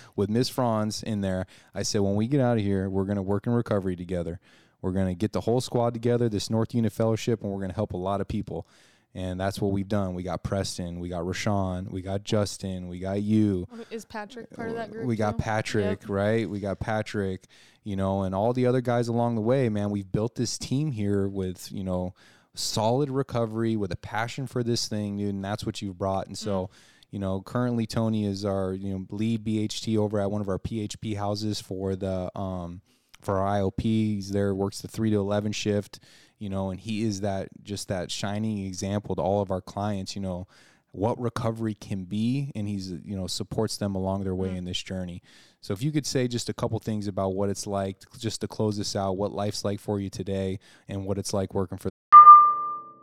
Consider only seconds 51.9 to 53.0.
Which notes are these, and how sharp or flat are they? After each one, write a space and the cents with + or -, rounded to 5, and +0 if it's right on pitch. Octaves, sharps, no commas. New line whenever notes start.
D6 +30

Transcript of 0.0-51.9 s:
with Miss Franz in there, I said, when we get out of here, we're going to work in recovery together. We're going to get the whole squad together, this North Unit Fellowship, and we're going to help a lot of people. And that's what we've done. We got Preston, we got Rashawn, we got Justin, we got you. Is Patrick part of that group? We got? Patrick, Yep. right? We got Patrick, you know, and all the other guys along the way, man. We've built this team here with, you know, solid recovery with a passion for this thing, dude, and that's what you've brought. And so, you know, currently Tony is our, you know, lead BHT over at one of our PHP houses for the um for our IOP. He's there, works the three to eleven shift, you know, and he is that just that shining example to all of our clients, you know. what recovery can be and he's you know supports them along their way Mm. in this journey so if you could say just a couple things about what it's like just to close this out what life's like for you today and what it's like working for